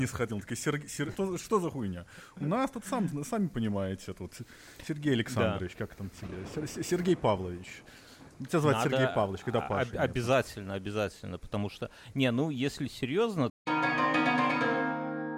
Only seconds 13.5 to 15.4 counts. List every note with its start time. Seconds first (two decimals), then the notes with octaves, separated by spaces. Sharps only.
13.67 D#3 B3 C#4
13.82 B3 C#4
13.90 D#3
13.98 C4 D4
14.14 D#3 B3 C#4
14.26 B3 C#4
14.38 C4 D4
14.50 B3 C#4
14.61 A#3 C4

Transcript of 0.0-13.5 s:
не сходил. Такой, Сер... Сер... Что, что за хуйня? У нас тут сам, сами понимаете, тут Сергей Александрович, да. как там тебе? Сергей Павлович. Тебя звать Надо Сергей Павлович, когда Паша. Об- обязательно, обязательно, потому что... Не, ну, если серьезно,